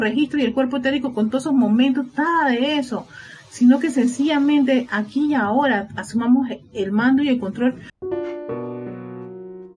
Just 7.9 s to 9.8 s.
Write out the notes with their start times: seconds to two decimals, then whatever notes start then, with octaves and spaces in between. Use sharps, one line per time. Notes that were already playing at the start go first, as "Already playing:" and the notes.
8.02 F#4
8.11 D4 F4
8.48 B2 A#4
8.87 F#3